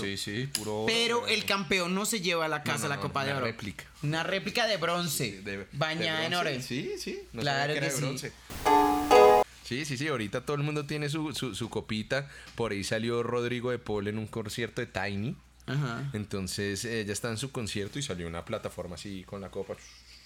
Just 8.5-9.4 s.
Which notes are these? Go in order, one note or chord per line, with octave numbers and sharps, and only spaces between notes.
D3 G#4
G#3 B3 G#4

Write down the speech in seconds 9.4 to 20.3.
Sí, sí, sí, ahorita todo el mundo tiene su, su, copita. Por ahí salió Rodrigo de Paul en un concierto de Tiny. Ajá. Entonces ella está en su concierto y salió una plataforma así con la copa.